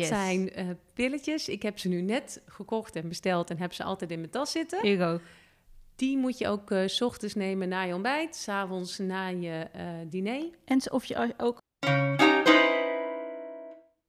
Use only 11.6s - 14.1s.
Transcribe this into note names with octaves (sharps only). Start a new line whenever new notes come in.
C#3 C#4
C#4 D#4 G4 E5 A#5
C#4 D#4 E4 B4 C5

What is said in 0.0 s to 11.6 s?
Yes. zijn eh, pilletjes. Ik heb ze nu net gekocht en besteld en heb ze altijd in mijn tas zitten. Ik ook. Die moet je ook eh, s ochtends nemen na je ontbijt, s'avonds na je eh, diner. En of je ook